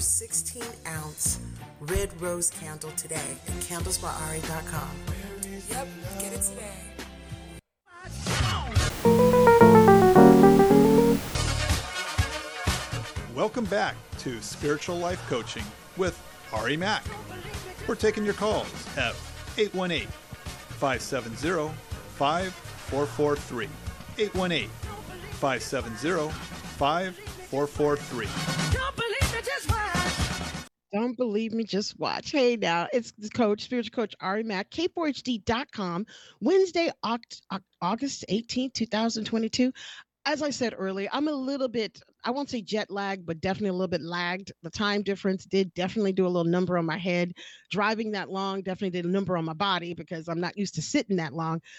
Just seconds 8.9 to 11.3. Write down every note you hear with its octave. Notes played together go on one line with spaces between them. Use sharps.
A2 F3 A3 A#4
B4
B4
A#4
A2 F3 A3 A#4
A4
G4
F#4
D#3 G3 A#3 C#4 F#4
G4
G4
D#3 G3 A#3 C#4 G#4
A4
A#4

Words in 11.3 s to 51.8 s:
Welcome back to Spiritual Life Coaching with Ari Mack. We're taking your calls at 818 570 5443. 818 570 5443. Don't believe me, just watch. Hey, now it's the coach, spiritual coach Ari Mack, K4HD.com, Wednesday, August 18th, 2022 as I said earlier, I'm a little bit, I won't say jet lag, but definitely a little bit lagged. The time difference did definitely do a little number on my head. Driving that long definitely did a number on my body because I'm not used to sitting that long.